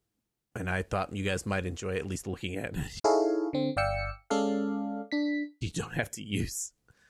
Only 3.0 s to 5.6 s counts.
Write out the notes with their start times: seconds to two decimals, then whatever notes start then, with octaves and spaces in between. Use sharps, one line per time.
3.04 D#4 E4 G#4 A4 C#5 F5
3.53 D3 C4
3.77 G1 D5 F5 G5 E6 C#7
4.30 G#3 C#4 A4 D5 F5
5.12 D4 B6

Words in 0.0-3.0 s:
and I thought you guys might enjoy at least looking at it.